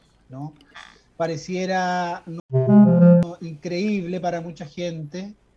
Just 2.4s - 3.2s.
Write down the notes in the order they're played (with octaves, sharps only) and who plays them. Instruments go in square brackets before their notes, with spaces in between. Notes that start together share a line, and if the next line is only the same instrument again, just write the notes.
[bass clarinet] C3
G#3
F3
F3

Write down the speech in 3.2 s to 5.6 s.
increíble para mucha gente